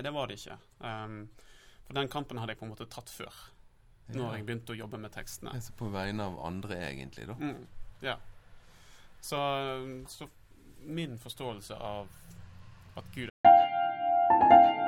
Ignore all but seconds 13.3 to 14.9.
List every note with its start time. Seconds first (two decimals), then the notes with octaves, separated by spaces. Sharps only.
13.45 F5 G5
14.30 A5
14.41 G#5
14.51 F5 G5